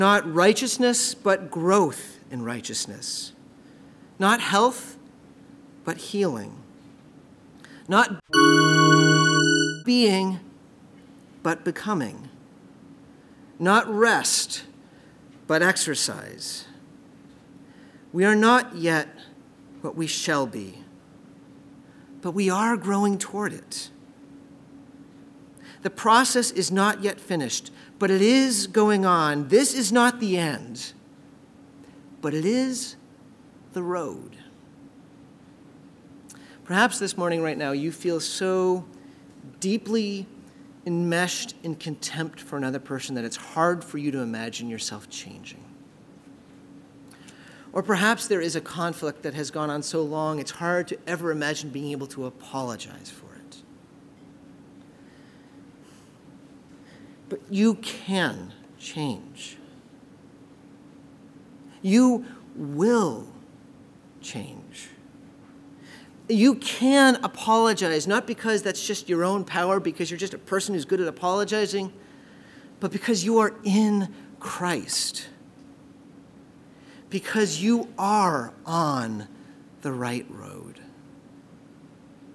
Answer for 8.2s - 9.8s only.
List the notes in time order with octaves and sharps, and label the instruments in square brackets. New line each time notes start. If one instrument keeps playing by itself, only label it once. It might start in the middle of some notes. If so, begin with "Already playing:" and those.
[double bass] D#3 [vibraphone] D4 E4 G#4 [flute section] C#6 [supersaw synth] F#6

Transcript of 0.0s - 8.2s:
not righteousness, but growth in righteousness. Not health, but healing. Not